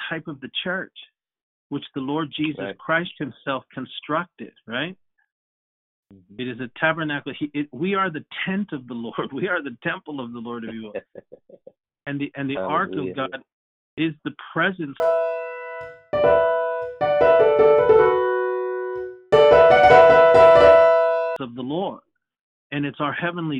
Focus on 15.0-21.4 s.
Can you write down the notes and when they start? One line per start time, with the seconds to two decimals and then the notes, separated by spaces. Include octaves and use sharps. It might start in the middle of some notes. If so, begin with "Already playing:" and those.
Already playing: B4 E5
16.13 D5
16.24 B4 E5
17.01 D5 F#5
17.21 B4 E5
17.39 A4 D5
17.59 A4 D5
17.78 B4
17.89 A4
17.99 F#4 B4
19.32 A4 D5
19.51 B4 E5
19.70 D5 F#5
19.83 F#5
19.90 B4 E5
20.09 B4 E5
20.34 B4 E5
20.55 D5
20.60 B4 E5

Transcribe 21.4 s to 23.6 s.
of the Lord. And it's our heavenly